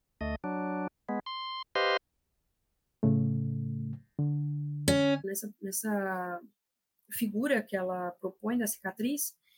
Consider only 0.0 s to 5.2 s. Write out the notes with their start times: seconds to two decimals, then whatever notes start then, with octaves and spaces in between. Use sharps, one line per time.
0.21 D2 A3 D#5
0.44 F#3 D4
1.09 G#3 B3
1.26 C6
1.75 G4 B4 C5 D#5 F5 C6
3.03 A2 C#3 A3
4.19 D3
4.88 C#4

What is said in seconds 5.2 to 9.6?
nessa, nessa figura que ela propõe da cicatriz,